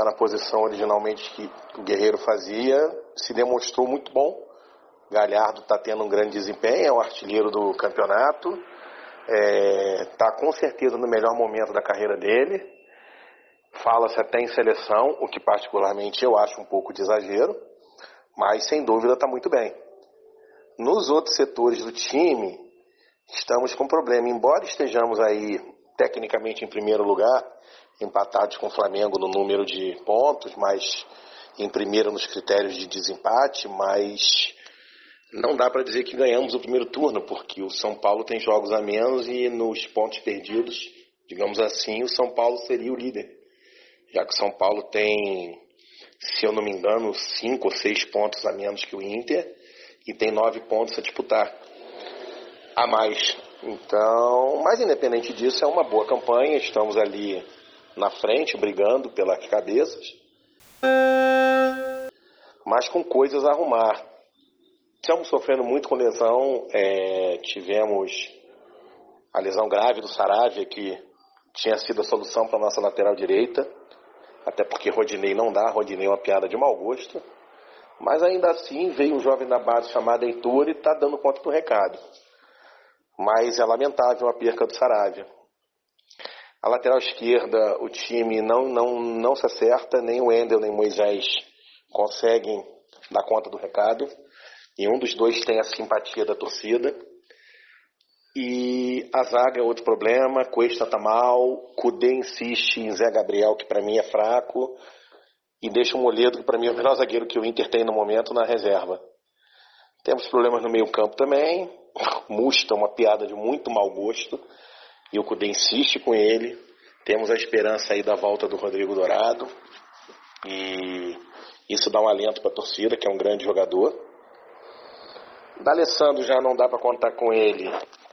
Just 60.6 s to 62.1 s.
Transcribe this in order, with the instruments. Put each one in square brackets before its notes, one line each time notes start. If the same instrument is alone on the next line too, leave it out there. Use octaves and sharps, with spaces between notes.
[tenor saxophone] C4